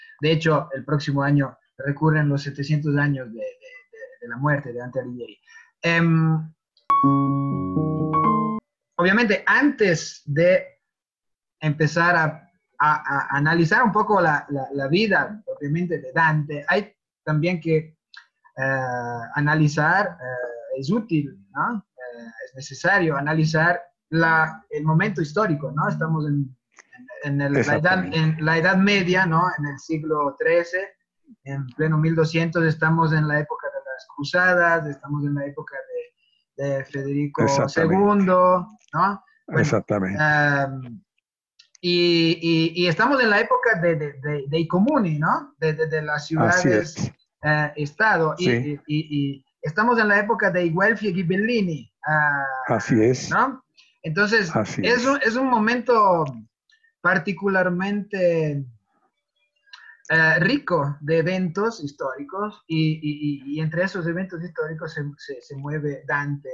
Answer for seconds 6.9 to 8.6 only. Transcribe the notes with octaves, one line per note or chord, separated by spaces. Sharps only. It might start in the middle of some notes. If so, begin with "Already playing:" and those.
Already playing: C#6
C#3
C#3
F#2
D#3
D#3
C#6
A3 C6